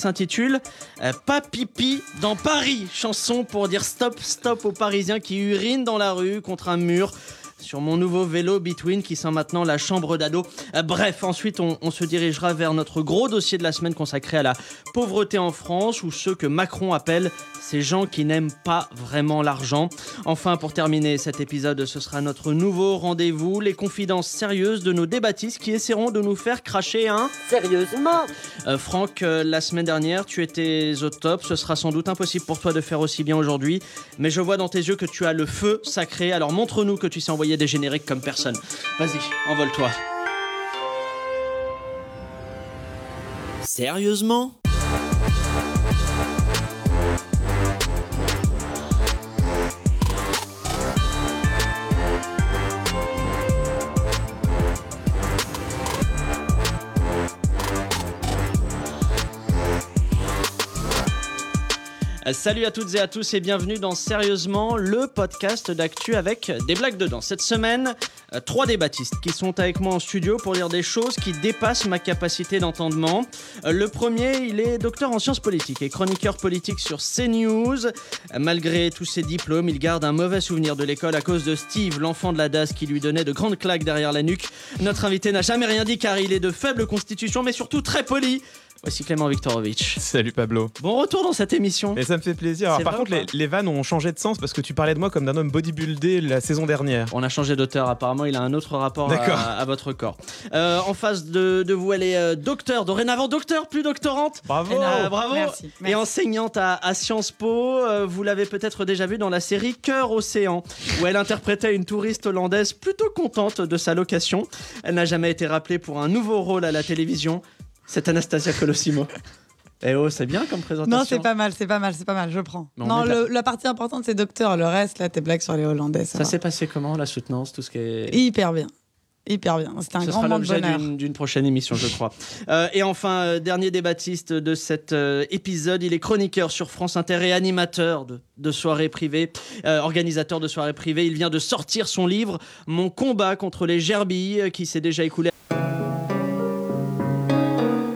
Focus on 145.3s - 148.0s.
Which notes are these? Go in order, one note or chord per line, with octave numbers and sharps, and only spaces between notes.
C#3 E3
C#3
G3 C#4
A#4
C#3
C#3
C#4 D#4
A#3 B3